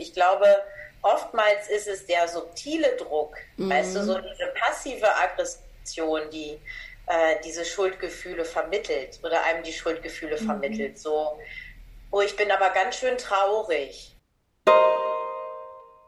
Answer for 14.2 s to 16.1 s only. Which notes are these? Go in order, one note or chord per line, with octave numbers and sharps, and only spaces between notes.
A#4 C5 D#5